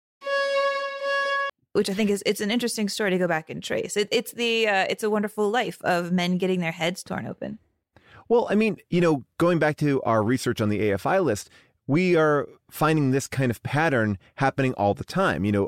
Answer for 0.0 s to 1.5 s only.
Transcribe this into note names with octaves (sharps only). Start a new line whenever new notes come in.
C#5
C#5